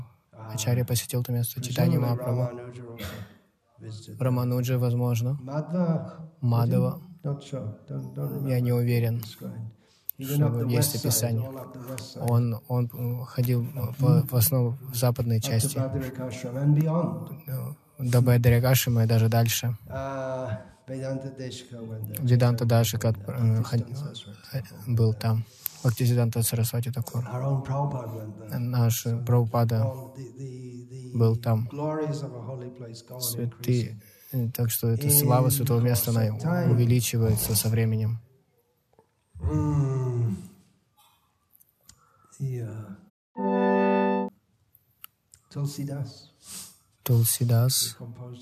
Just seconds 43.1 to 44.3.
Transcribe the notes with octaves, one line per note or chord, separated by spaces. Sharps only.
G3 B3 A5